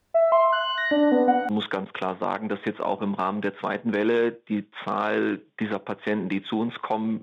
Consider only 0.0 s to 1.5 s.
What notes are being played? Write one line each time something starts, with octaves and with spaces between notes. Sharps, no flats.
E5
C6
F#6
A#6
D4
B3
F#5